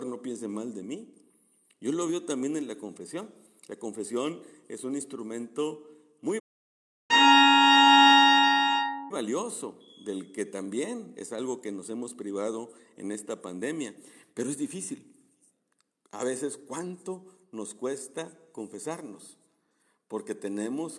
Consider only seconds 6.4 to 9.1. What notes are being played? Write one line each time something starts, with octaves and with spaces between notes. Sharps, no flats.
C#4 A#5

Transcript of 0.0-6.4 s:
no piense mal de mí. Yo lo veo también en la confesión. La confesión es un instrumento muy